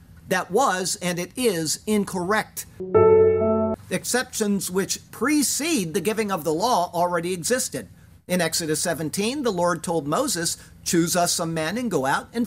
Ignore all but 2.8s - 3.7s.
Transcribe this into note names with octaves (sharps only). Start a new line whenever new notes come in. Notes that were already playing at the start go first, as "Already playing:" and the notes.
Already playing: F#3
F#2 A4
A3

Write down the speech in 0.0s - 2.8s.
That was, and it is, incorrect.